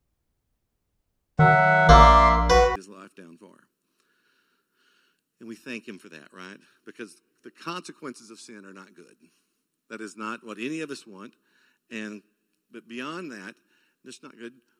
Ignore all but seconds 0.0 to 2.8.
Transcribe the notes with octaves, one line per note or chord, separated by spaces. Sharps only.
D#3 F#3 E5 F#5
A#1 A#3 D5 E5 C6
F#4 B4